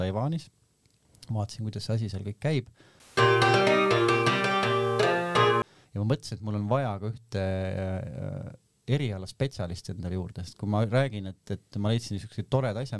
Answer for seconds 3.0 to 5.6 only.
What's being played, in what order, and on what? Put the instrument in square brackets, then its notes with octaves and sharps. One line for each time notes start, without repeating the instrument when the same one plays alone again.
[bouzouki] A#2 G4
G4
G3
D#4
A#2 F4
G4
G3 G4
G4
A#2
G#3
F3
A#2 G#4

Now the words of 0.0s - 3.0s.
Taiwanis vaatasin, kuidas see asi seal kõik käib